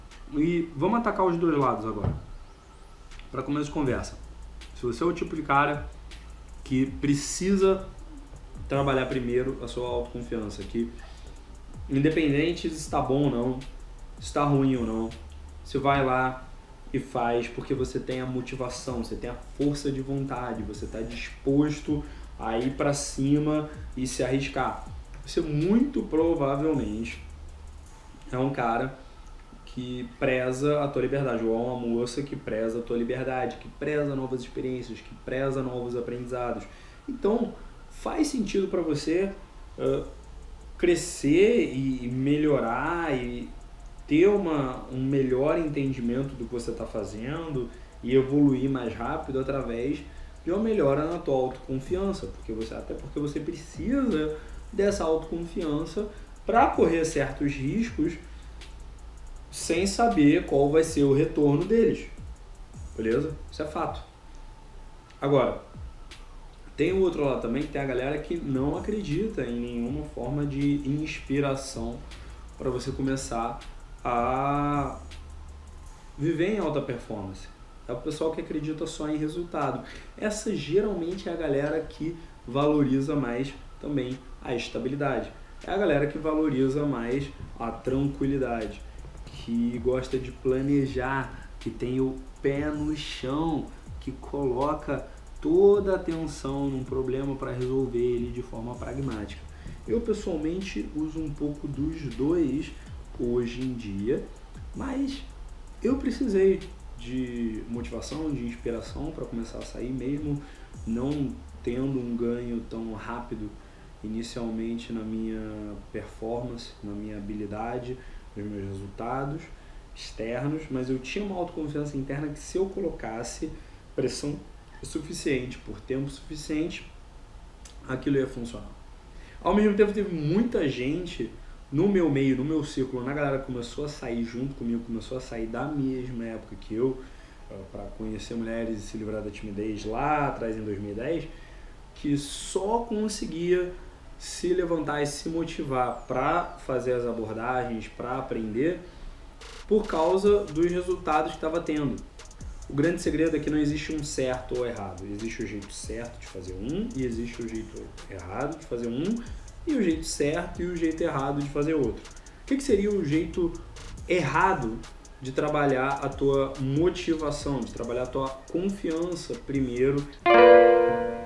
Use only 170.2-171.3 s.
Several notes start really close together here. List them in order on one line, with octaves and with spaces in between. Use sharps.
F4 D5 A#3 B4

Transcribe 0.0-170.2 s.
E vamos atacar os dois lados agora. Para começo de conversa. Se você é o tipo de cara que precisa trabalhar primeiro a sua autoconfiança, que independente se está bom ou não, se está ruim ou não, você vai lá e faz porque você tem a motivação, você tem a força de vontade, você está disposto a ir para cima e se arriscar. Você muito provavelmente é um cara que preza a tua liberdade, ou é uma moça que preza a tua liberdade, que preza novas experiências, que preza novos aprendizados. Então, faz sentido para você uh, crescer e melhorar e ter uma, um melhor entendimento do que você está fazendo e evoluir mais rápido através de uma melhora na tua autoconfiança, porque você até porque você precisa dessa autoconfiança para correr certos riscos sem saber qual vai ser o retorno deles. Beleza? Isso é fato. Agora, tem o outro lado também que tem a galera que não acredita em nenhuma forma de inspiração para você começar a viver em alta performance. É o pessoal que acredita só em resultado. Essa geralmente é a galera que valoriza mais também a estabilidade. É a galera que valoriza mais a tranquilidade, que gosta de planejar, que tem o pé no chão, que coloca toda a atenção num problema para resolver ele de forma pragmática. Eu pessoalmente uso um pouco dos dois hoje em dia, mas eu precisei de motivação, de inspiração para começar a sair, mesmo não tendo um ganho tão rápido inicialmente na minha performance, na minha habilidade, nos meus resultados externos, mas eu tinha uma autoconfiança interna que se eu colocasse pressão suficiente, por tempo suficiente, aquilo ia funcionar. Ao mesmo tempo teve muita gente no meu meio, no meu círculo, na galera começou a sair junto comigo, começou a sair da mesma época que eu, eh, para conhecer mulheres e se livrar da timidez lá atrás em 2010, que só conseguia se levantar e se motivar para fazer as abordagens, para aprender, por causa dos resultados que estava tendo. O grande segredo é que não existe um certo ou errado. Existe o jeito certo de fazer um e existe o jeito errado de fazer um e o jeito certo e o jeito errado de fazer outro. O que, que seria o jeito errado de trabalhar a tua motivação, de trabalhar a tua confiança primeiro